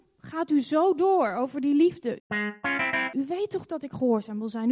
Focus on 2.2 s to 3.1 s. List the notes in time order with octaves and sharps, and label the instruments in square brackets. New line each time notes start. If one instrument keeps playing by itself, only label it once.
[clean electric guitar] G#3
C#4 F4
C4 E4
C4 E4